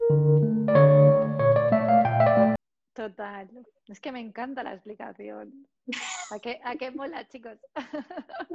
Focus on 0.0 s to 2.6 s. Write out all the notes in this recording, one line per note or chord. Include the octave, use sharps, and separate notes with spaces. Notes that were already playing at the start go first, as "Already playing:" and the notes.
Already playing: A#4
D3
A3
D5
D3 C#5
A3
A#2 C#5
D5
A3 E5
F5
A#2 G5
E5
D5
A3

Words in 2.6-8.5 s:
Total. Es que me encanta la explicación. ¿A qué, a qué mola, chicos?